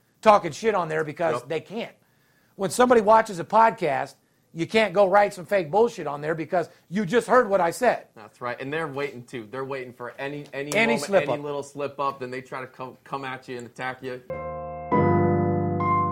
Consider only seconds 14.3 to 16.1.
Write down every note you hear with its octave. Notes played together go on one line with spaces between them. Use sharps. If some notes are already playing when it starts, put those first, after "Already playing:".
Already playing: D#2 C5
G2 D3 F3 G#3 B3 B5
C6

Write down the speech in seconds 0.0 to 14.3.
talking shit on there because Yep. they can't. When somebody watches a podcast, you can't go write some fake bullshit on there because you just heard what I said. That's right, and they're waiting too. They're waiting for any any Any moment, slip any up. little slip up. Then they try to come come at you and attack you.